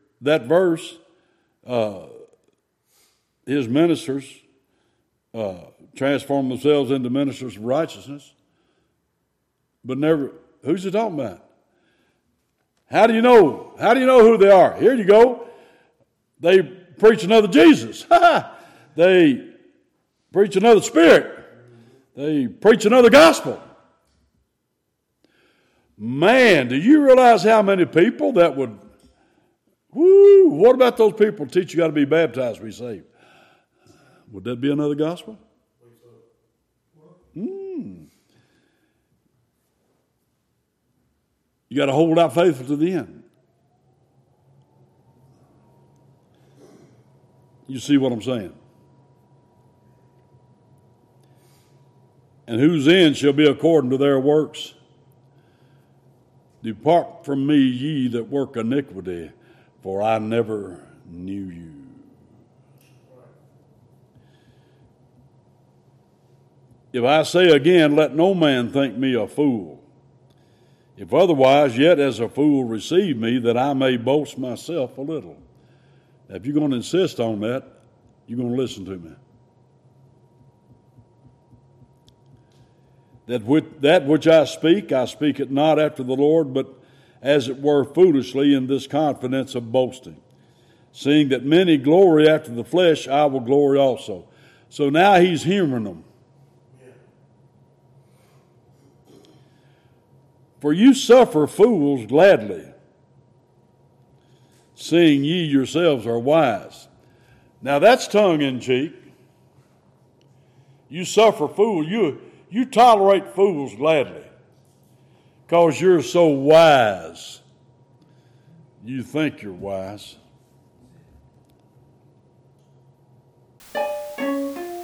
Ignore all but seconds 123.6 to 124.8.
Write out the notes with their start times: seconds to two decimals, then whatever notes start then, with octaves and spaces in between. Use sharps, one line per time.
123.75 D5 G#5
124.18 C#4 D4 C#5
124.56 F4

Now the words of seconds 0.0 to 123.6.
that verse, uh, his ministers uh, transform themselves into ministers of righteousness, but never, who's he talking about? How do you know? How do you know who they are? Here you go. They preach another Jesus. they preach another spirit. They preach another gospel. Man, do you realize how many people that would, whoo, what about those people teach you got to be baptized to be saved? Would that be another gospel? Hmm. You got to hold out faithful to the end. You see what I'm saying? and whose end shall be according to their works. Depart from me, ye that work iniquity, for I never knew you. If I say again, let no man think me a fool. If otherwise, yet as a fool receive me, that I may boast myself a little. Now, if you're going to insist on that, you're going to listen to me. that with that which I speak, I speak it not after the Lord, but as it were foolishly in this confidence of boasting. Seeing that many glory after the flesh, I will glory also. So now he's humoring them. For you suffer fools gladly, seeing ye yourselves are wise. Now that's tongue in cheek. You suffer fool. You you tolerate fools gladly because you're so wise. You think you're wise.